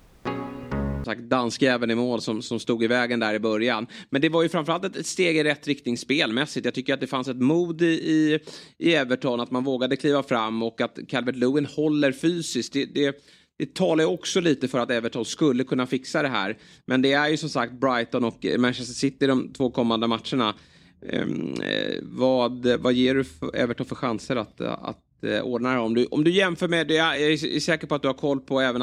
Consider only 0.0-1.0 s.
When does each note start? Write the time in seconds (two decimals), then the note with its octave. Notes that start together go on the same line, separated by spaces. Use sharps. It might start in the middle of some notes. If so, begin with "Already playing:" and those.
0.25 B2 F#3 C#4 G#4 C#5
0.71 C#2 C#3 G#3 C#4